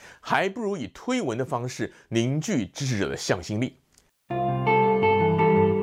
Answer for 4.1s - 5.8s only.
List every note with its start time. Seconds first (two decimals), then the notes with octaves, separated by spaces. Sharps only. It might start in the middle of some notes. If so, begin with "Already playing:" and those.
4.30 C2 F4
4.49 C3
4.66 G3 A4
4.85 C2
5.02 G2 A4
5.20 E3
5.38 G3 A4
5.56 G2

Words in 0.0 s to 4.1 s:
还不如以推文的方式凝聚支持者的向心力。